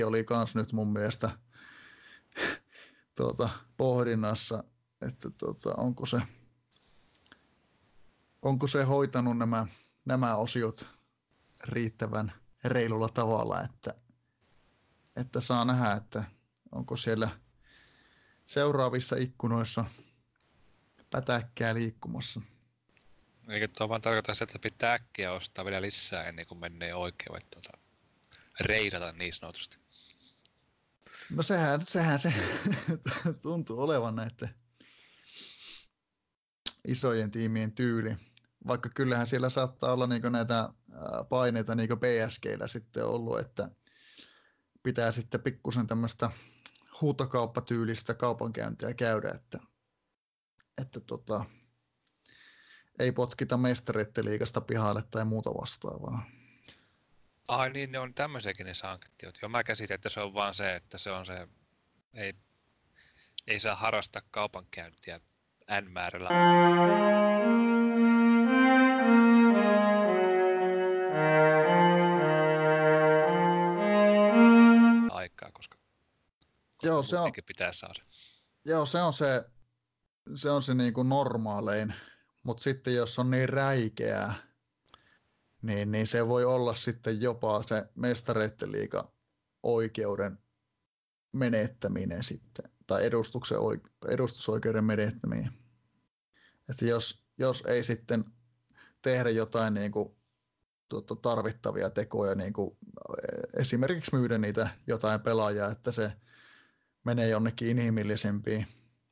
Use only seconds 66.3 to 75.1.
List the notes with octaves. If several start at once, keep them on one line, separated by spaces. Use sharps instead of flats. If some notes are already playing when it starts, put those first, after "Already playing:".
Already playing: F3
G#3
A#3
A#3
C4
A#3
G#3
F#3
F#3
D#3
F3
D#3
F3
G#3
A#3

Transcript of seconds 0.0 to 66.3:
oli kans nyt mun mielestä tuota, pohdinnassa, että tuota, onko, se, onko se hoitanut nämä, nämä osiot riittävän, reilulla tavalla, että, että saa nähdä, että onko siellä seuraavissa ikkunoissa pätäkkää liikkumassa. Eikö tuo vaan tarkoita sitä, että pitää äkkiä ostaa vielä lisää ennen kuin menee oikein, että tuota, reidata niin sanotusti. No sehän, sehän se tuntuu olevan näiden isojen tiimien tyyli. Vaikka kyllähän siellä saattaa olla niin näitä paineita niin PSGllä sitten ollut, että pitää sitten pikkusen tämmöistä huutokauppatyylistä kaupankäyntiä käydä, että, että tota, ei potkita mestareiden liikasta pihalle tai muuta vastaavaa. Ai niin, ne on tämmöisiäkin ne sanktiot. Joo, mä käsitän, että se on vaan se, että se on se, ei, ei saa harrastaa kaupankäyntiä N määrällä